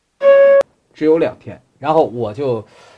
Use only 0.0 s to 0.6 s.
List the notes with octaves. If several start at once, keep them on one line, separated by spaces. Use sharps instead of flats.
C#5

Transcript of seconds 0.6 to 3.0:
只有两天。然后我就